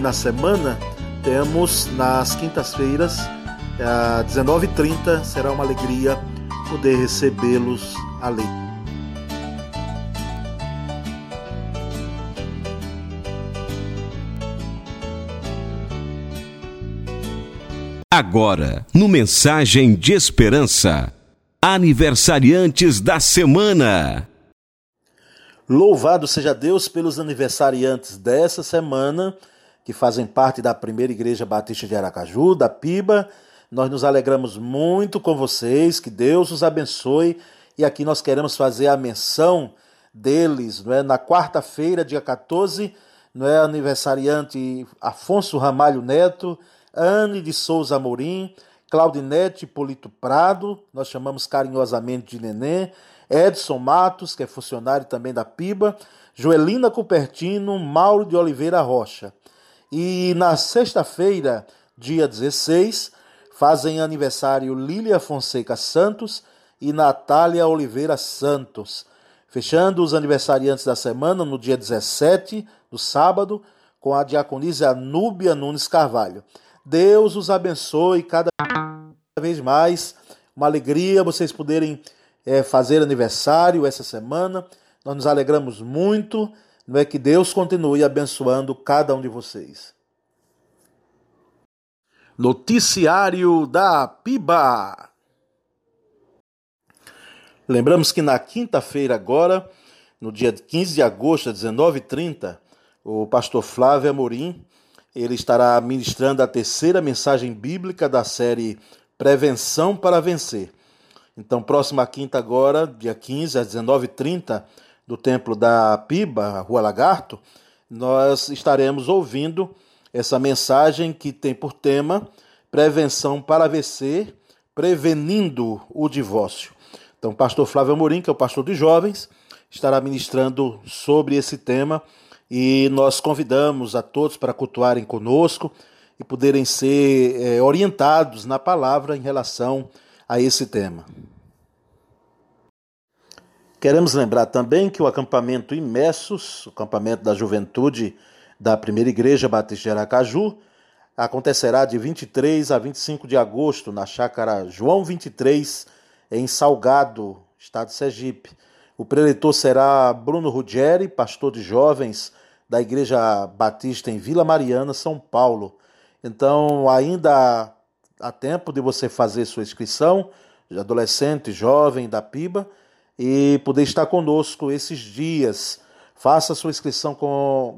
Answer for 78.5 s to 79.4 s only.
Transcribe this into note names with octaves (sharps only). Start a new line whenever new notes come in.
D3
D4
B3
D#3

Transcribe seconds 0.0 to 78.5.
na semana temos nas quintas-feiras, às 19h30. Será uma alegria poder recebê-los ali. Agora, no Mensagem de Esperança aniversariantes da semana. Louvado seja Deus pelos aniversariantes dessa semana, que fazem parte da primeira Igreja Batista de Aracaju, da PIBA. Nós nos alegramos muito com vocês, que Deus os abençoe. E aqui nós queremos fazer a menção deles, não é? Na quarta-feira, dia 14, não é aniversariante Afonso Ramalho Neto, Anne de Souza Amorim, Claudinete Polito Prado, nós chamamos carinhosamente de Neném, Edson Matos, que é funcionário também da PIBA, Joelina Cupertino, Mauro de Oliveira Rocha. E na sexta-feira, dia 16, fazem aniversário Lília Fonseca Santos e Natália Oliveira Santos. Fechando os aniversariantes da semana, no dia 17, no sábado, com a diaconisa Núbia Nunes Carvalho. Deus os abençoe cada